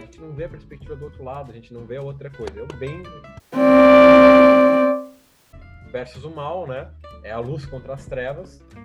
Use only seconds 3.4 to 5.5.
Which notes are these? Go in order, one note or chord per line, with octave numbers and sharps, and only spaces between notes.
C4 D5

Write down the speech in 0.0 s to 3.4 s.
A gente não vê a perspectiva do outro lado, a gente não vê a outra coisa. É o bem